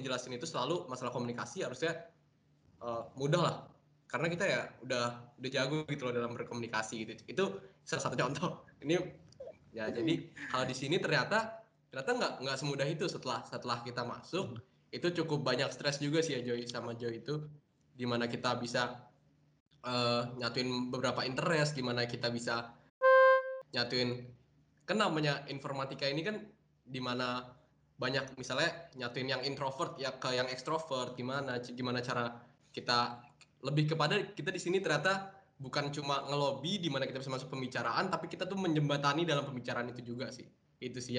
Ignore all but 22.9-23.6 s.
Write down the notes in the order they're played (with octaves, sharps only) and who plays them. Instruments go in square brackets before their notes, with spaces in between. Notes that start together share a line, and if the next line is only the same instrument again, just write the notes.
[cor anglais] C5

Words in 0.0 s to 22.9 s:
dijelasin itu selalu masalah komunikasi harusnya eh, mudah lah. Karena kita ya udah udah jago gitu loh dalam berkomunikasi gitu. Itu salah satu contoh. Ini ya jadi kalau di sini ternyata ternyata nggak nggak semudah itu setelah setelah kita masuk itu cukup banyak stres juga sih ya Joy sama Joy itu. Di mana kita bisa eh, nyatuin beberapa interest, gimana kita bisa